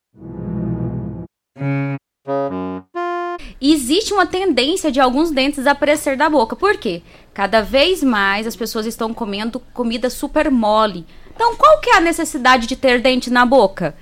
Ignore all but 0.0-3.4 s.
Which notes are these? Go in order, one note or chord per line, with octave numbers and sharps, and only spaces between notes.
C2 G#2 B2 E3 F3 G#3
C#3
C#3
F#2
F4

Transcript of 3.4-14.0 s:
E existe uma tendência de alguns dentes aparecer da boca. Por quê? Cada vez mais as pessoas estão comendo comida super mole. Então, qual que é a necessidade de ter dente na boca?